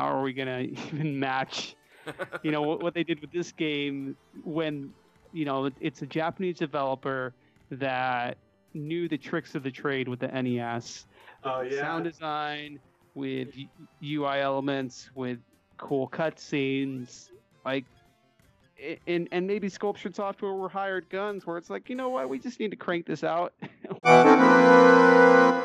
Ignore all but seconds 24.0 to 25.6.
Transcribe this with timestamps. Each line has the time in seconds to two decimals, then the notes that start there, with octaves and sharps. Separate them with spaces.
24.05 B2 E3 F#5 D6
24.24 C4 C#4 D#4 A4
24.38 F3 A#3 C4 B4